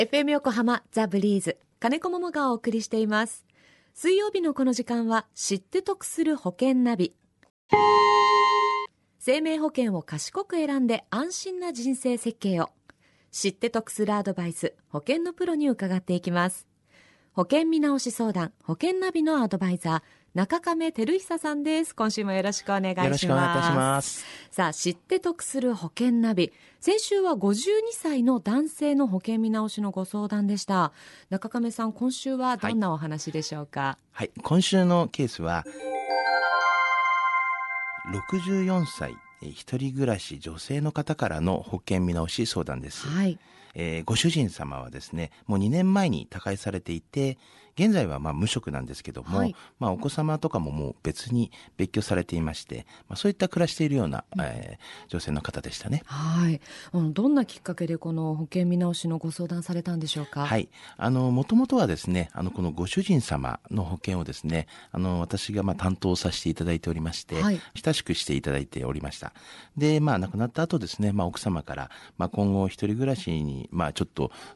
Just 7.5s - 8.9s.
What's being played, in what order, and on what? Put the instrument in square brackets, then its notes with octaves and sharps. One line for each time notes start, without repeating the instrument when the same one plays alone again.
[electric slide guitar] G#4 [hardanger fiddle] A#5 C6